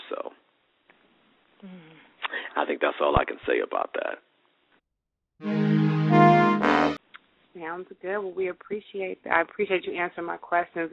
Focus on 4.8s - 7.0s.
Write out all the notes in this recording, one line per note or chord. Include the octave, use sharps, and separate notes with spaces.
D#3 G#3
A#3 F4
D#2 B3 D4 A4 D#5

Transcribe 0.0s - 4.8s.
So mm-hmm. I think that's all I can say about that.